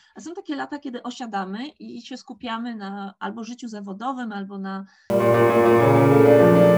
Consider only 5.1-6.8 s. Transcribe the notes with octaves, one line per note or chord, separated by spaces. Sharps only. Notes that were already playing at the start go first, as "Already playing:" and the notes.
Already playing: A#2 G3
A#2
A#2
A#2
A#2
C#3
C#3
A3
D4
F3
D4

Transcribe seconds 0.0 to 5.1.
a są takie lata, kiedy osiadamy i się skupiamy na albo życiu zawodowym, albo na